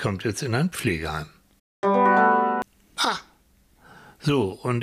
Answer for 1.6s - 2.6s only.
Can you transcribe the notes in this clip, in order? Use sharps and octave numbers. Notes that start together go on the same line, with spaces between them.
G3
B3
F#4
A3